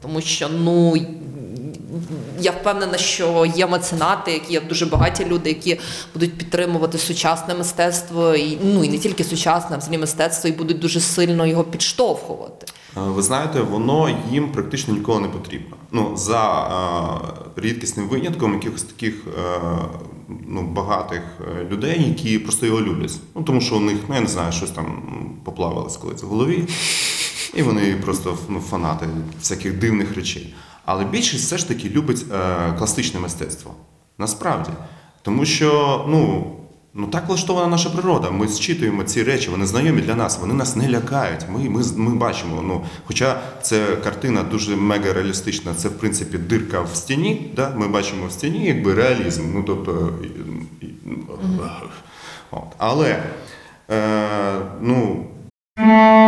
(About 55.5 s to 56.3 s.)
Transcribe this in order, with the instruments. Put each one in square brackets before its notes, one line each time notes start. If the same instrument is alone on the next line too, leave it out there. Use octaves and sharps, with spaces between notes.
[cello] A3